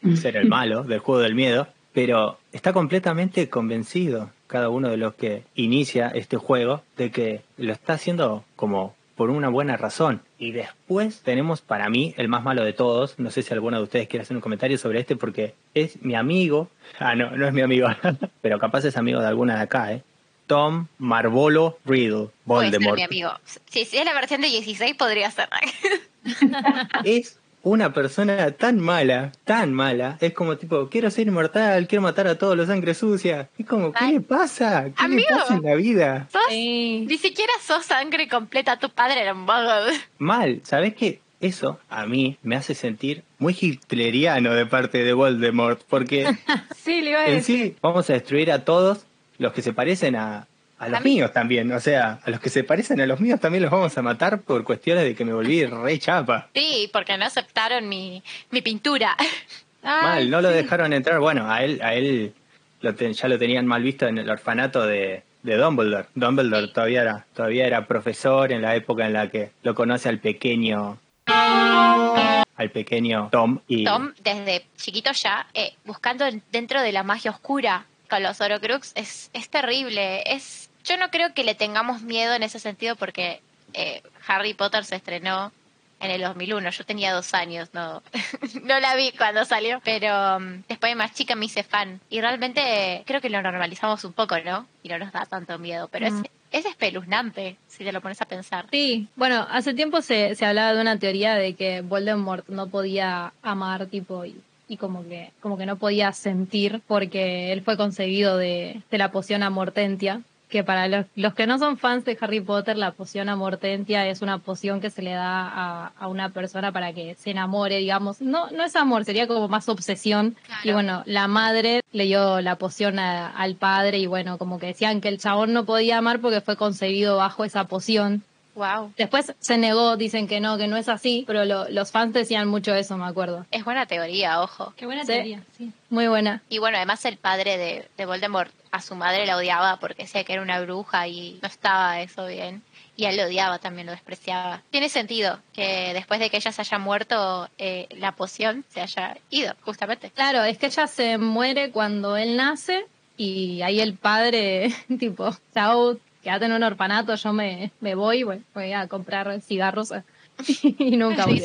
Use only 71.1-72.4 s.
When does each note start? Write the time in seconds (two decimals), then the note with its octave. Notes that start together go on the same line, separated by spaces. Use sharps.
71.29 A#3 A4
71.51 G4
71.72 F4
71.95 A#3
72.16 A3 C#4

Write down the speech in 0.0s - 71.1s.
ser el malo del Juego del Miedo, pero está completamente convencido cada uno de los que inicia este juego de que lo está haciendo como por una buena razón. Y después tenemos para mí el más malo de todos. No sé si alguno de ustedes quiere hacer un comentario sobre este porque es mi amigo. Ah, no, no es mi amigo. Pero capaz es amigo de alguna de acá, ¿eh? Tom Marvolo Riddle, Puede ser Voldemort. mi amigo. Si, si es la versión de 16, podría ser. es una persona tan mala, tan mala, es como tipo, quiero ser inmortal, quiero matar a todos los sangre sucia. Es como, ¿qué Ay. le pasa? ¿Qué Amigo. le pasa en la vida? Sos, Sí. Ni siquiera sos sangre completa. Tu padre era un vago. Mal, ¿sabes qué? Eso a mí me hace sentir muy hitleriano de parte de Voldemort, porque Sí, le iba a en decir. sí vamos a destruir a todos los que se parecen a, a los míos también. O sea, a los que se parecen a los míos también los vamos a matar por cuestiones de que me volví re chapa. Sí, porque no aceptaron mi, mi pintura. Ay, Mal, no lo dejaron entrar. Bueno, a él, a él lo ten- ya lo tenían mal visto en el orfanato de, de Dumbledore. Dumbledore Sí. todavía era, todavía era profesor en la época en la que lo conoce al pequeño,